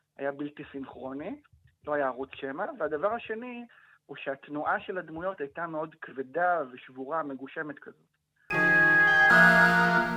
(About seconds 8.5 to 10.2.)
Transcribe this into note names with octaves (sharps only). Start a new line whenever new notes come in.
D#3 F3 G#4 D#7
G5
F3 A#3 E5 D#6 F6 F#6